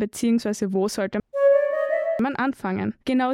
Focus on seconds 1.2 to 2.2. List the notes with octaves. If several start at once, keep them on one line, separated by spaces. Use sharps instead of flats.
C#5
D5
D#5
E5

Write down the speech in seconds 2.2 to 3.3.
man anfangen? Genau